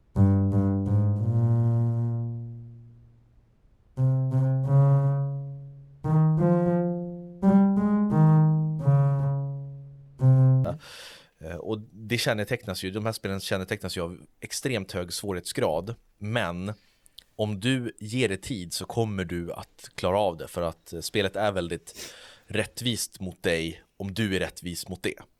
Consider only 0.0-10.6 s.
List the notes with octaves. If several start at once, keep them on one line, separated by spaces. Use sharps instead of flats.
G2
G2
G#2
A#2
C3
C3
C#3
D#3
F3
G3
G#3
D#3
C#3
C3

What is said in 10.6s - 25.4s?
Mm. Och det kännetecknas ju, de här spelen kännetecknas ju av extremt hög svårighetsgrad, men om du ger det tid så kommer du att klara av det för att spelet är väldigt rättvist mot dig om du är rättvis mot det.